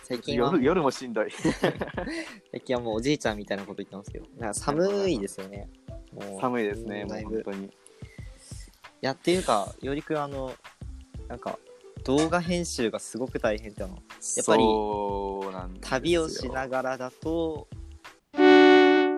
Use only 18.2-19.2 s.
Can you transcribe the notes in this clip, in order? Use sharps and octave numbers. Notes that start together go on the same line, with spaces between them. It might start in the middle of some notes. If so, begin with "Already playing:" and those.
D4 F#4